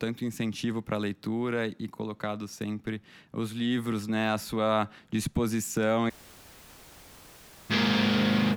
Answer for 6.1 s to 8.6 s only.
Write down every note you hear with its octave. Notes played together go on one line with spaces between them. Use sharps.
G#2 A#3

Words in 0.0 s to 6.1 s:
tanto incentivo para a leitura e colocado sempre os livros né, à sua disposição